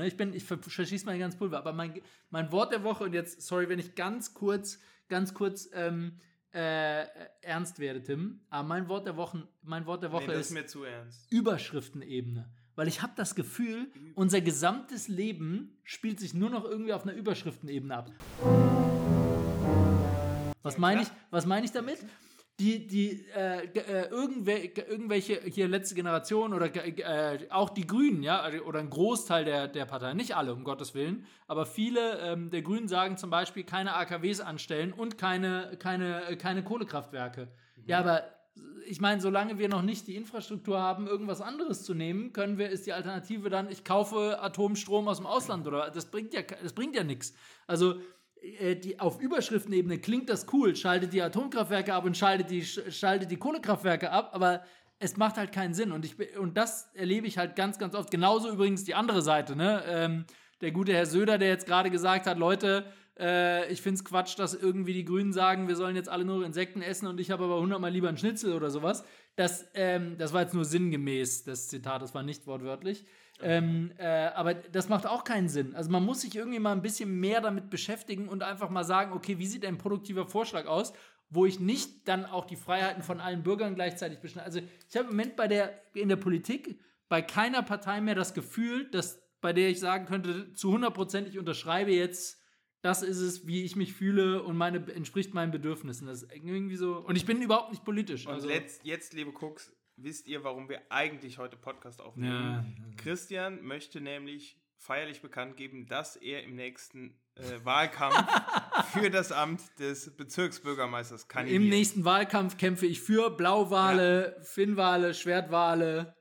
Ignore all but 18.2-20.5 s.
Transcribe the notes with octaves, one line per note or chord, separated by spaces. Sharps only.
A#2 E3 G3 B3 C4
A#1 E2 G2
G1 F#2 C3 D#3 E3 G3
D3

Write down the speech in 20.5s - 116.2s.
Was Ja, meine ich, was meine ich damit? Die, die, äh, äh, irgendwel, ge- irgendwelche hier letzte Generation oder äh, auch die Grünen, ja, also- oder ein Großteil der, der Partei, nicht alle, um Gottes Willen, aber viele ähm, der Grünen sagen zum Beispiel keine AKWs anstellen und keine, keine, äh, keine Kohlekraftwerke. Ja, aber ich meine, solange wir noch nicht die Infrastruktur haben, irgendwas anderes zu nehmen, können wir, ist die Alternative dann, ich kaufe Atomstrom aus dem Ausland oder das bringt ja, das bringt ja nichts. Also äh, die, auf Überschriftenebene klingt das cool, schaltet die Atomkraftwerke ab und schaltet die, sch- schaltet die Kohlekraftwerke ab, aber es macht halt keinen Sinn. Und, ich, und das erlebe ich halt ganz, ganz oft. Genauso übrigens die andere Seite, ne? Ähm, der gute Herr Söder, der jetzt gerade gesagt hat, Leute, äh, ich finde es Quatsch, dass irgendwie die Grünen sagen, wir sollen jetzt alle nur Insekten essen und ich habe aber hundertmal lieber einen Schnitzel oder sowas. Das, ähm, das war jetzt nur sinngemäß, das Zitat, das war nicht wortwörtlich. Ähm, äh, aber das macht auch keinen Sinn. Also man muss sich irgendwie mal ein bisschen mehr damit beschäftigen und einfach mal sagen, okay, wie sieht ein produktiver Vorschlag aus, wo ich nicht dann auch die Freiheiten von allen Bürgern gleichzeitig beschneide. Also ich habe im Moment bei der, in der Politik bei keiner Partei mehr das Gefühl, dass bei der ich sagen könnte, zu 100 Prozent, ich unterschreibe jetzt das ist es, wie ich mich fühle und meine entspricht meinen Bedürfnissen. Das ist irgendwie so. Und ich bin überhaupt nicht politisch. Und also, letzt, jetzt, liebe Cooks, wisst ihr, warum wir eigentlich heute Podcast aufnehmen? Ja. Christian möchte nämlich feierlich bekannt geben, dass er im nächsten äh, Wahlkampf für das Amt des Bezirksbürgermeisters kandidiert. Im nächsten Wahlkampf kämpfe ich für Blauwale, Finnwale, Schwertwale.